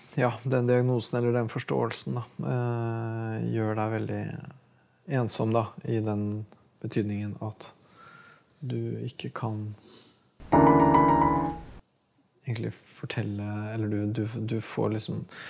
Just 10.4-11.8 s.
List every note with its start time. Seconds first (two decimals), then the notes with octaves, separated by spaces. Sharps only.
10.52 D2 C#3 E3 A#3 D4 A#5
10.67 B5
10.80 A#5
10.94 B5
11.09 A#5
11.21 B5